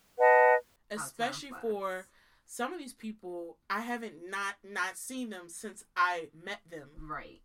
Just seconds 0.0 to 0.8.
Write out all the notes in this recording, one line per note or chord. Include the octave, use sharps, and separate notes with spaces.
B4 D#5 F#5 A5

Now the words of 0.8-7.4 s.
especially flies. Some of these people I haven't not not seen them since I met them Right.